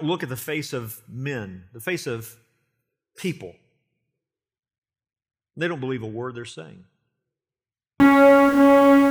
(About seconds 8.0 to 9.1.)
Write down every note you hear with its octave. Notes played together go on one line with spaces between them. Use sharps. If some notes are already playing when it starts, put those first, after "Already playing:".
Already playing: C#4
C#4